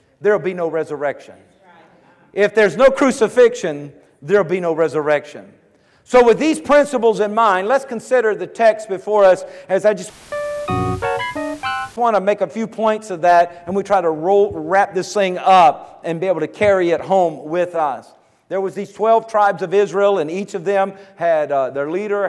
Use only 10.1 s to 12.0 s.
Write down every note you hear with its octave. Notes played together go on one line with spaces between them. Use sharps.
D5
A#1 F#2 F#4 D#6
A#4 C#5 F#5 A5
B5 G#6 C7
D4 D#5
G5 C6 E6 F#6